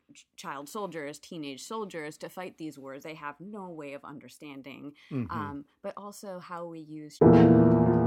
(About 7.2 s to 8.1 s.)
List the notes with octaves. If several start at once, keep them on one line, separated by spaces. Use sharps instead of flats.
E2 A#2 E3 F3 A3 E4 A#4
F3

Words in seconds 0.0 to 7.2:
ch- child soldiers, teenage soldiers to fight these wars, they have no way of understanding. Mhm. Um, but also how we use